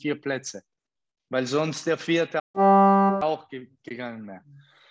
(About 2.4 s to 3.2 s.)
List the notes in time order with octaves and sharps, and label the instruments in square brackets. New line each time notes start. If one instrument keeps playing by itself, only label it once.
[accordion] G3 G4